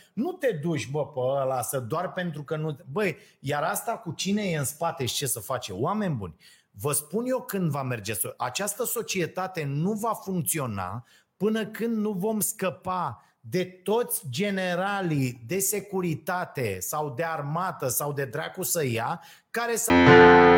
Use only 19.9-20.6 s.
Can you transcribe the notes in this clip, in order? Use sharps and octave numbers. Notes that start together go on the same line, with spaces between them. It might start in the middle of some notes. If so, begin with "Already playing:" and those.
Already playing: F2
D3 F3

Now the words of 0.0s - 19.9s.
nu te duci, bă, pe ăla, să doar pentru că nu... Băi, iar asta cu cine e în spate și ce să face? Oameni buni, vă spun eu când va merge. so- Această societate nu va funcționa până când nu vom scăpa de toți generalii de securitate sau de armată sau de dracu să ia, care se